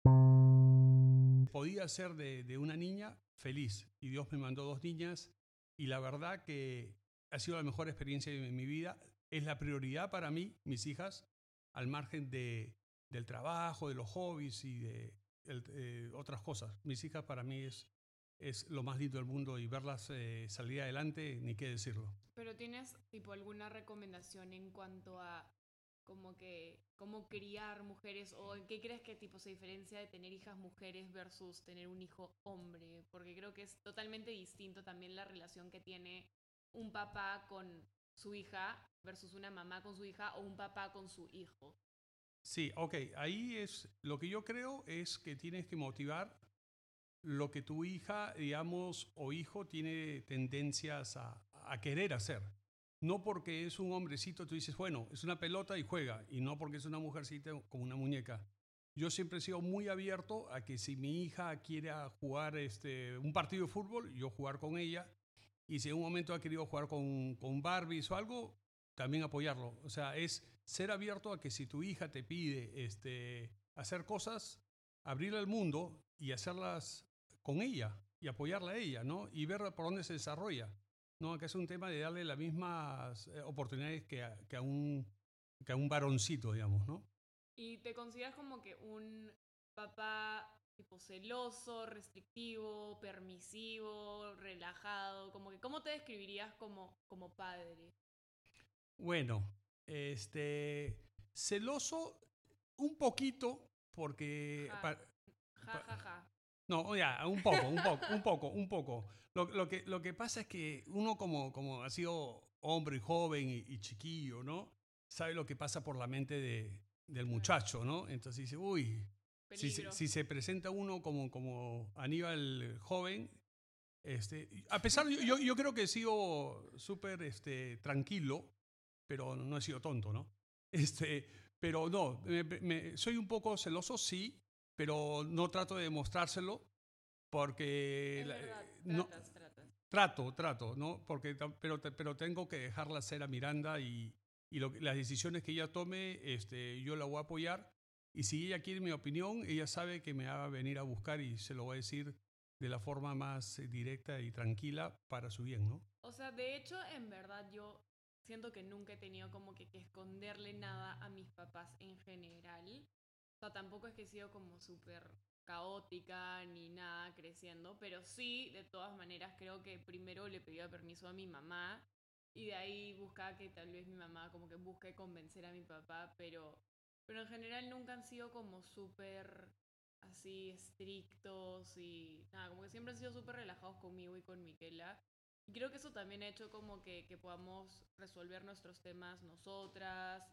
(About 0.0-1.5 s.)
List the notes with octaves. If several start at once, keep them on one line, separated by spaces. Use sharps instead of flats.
C3